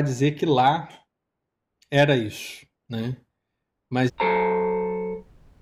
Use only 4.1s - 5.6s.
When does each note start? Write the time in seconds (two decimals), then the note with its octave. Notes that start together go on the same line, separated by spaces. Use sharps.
4.20 F#3 A4 C5 A#5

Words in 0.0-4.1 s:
dizer que lá era isso, né? Mas